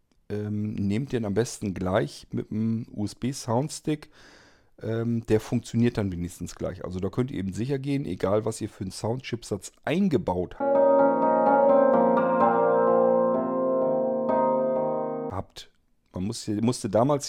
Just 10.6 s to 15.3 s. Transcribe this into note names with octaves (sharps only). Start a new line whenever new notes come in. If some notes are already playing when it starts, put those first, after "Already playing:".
Already playing: A#2 C#4
D#4
F3 C#4
D#4
A#2 C#4
C4
F3 A#3
A#3
A#2 C4
F3
C3
D#3
C3 D#4
D#3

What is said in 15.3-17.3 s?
habt. Man musste, musste damals